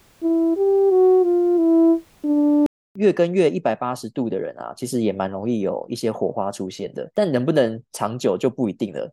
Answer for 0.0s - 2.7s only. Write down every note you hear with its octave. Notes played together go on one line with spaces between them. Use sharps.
E4
G4
F#4
F4
E4
D4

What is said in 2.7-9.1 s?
月跟月一百八十度的人啊，其实也蛮容易有一些火花出现的，但能不能长久就不一定了。